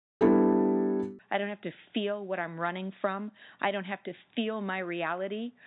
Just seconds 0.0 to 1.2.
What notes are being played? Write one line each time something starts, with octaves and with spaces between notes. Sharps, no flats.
G3 B3 D4 E4 A4